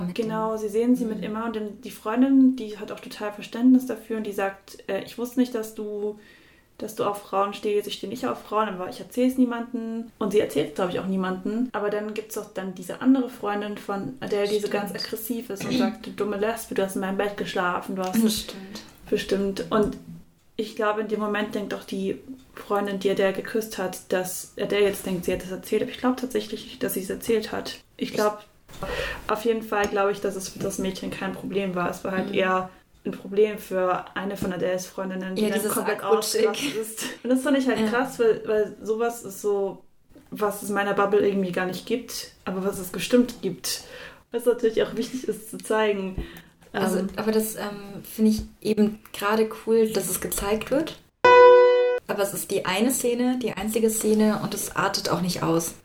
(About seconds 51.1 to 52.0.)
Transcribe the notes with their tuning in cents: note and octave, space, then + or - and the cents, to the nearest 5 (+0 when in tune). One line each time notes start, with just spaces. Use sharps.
F#4 -10 B4 +0